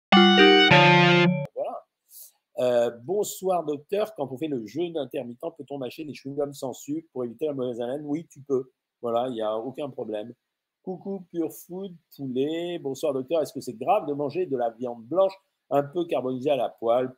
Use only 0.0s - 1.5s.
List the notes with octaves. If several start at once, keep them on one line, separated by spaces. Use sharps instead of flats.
G3 F4 F#5
D#4 G4 A#4
D3 F3 C#5 D7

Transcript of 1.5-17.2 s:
voilà. Bonsoir docteur, quand on fait le jeûne intermittent, peut-on mâcher des chewing-gums sans sucre pour éviter la mauvaise haleine? Oui, tu peux. Voilà, il n'y a aucun problème. Coucou Pure Food, poulet. Bonsoir docteur, est-ce que c'est grave de manger de la viande blanche un peu carbonisée à la poêle?